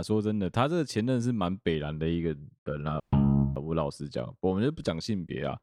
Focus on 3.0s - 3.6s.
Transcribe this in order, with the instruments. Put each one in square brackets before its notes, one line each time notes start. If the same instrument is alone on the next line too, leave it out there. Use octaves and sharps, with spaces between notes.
[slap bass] C#2